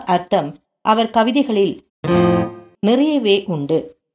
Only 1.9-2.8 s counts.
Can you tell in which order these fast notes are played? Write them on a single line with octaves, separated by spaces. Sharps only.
D#3 F3 F2 A2